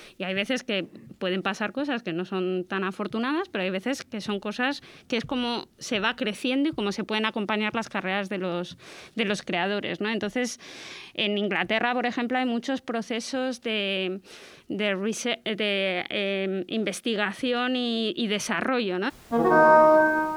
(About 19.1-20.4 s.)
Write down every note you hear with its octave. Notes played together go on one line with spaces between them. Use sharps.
A#3
E3
F#4
D#4